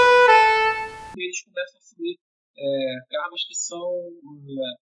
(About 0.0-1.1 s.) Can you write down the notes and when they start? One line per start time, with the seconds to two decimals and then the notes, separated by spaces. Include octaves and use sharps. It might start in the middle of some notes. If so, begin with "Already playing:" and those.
Already playing: B4
0.28 A4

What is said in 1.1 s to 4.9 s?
e eles começam a assumir é, cargos que são é,